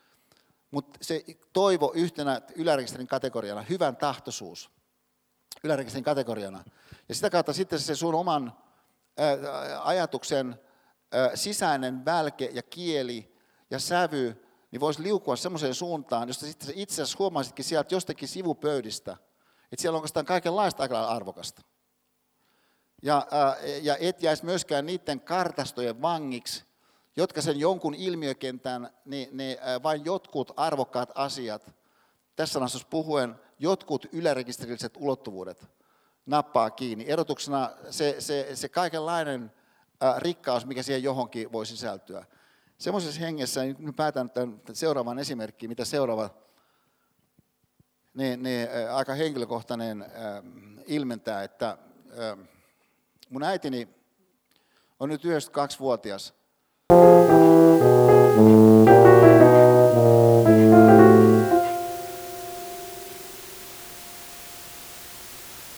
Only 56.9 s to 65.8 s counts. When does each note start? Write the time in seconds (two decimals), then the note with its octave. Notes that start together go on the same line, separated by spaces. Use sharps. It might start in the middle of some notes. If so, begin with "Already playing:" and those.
Already playing: F3 G4
57.02 G#4
57.28 E3 G4
57.81 B2 G#4
58.08 G#4
58.35 A2
58.87 A#2 G4
59.05 F#4
59.23 E4
59.40 B2 D#4
59.92 A#2
60.45 A2 E4
60.72 F4
60.88 G4
60.99 F#4
61.51 F4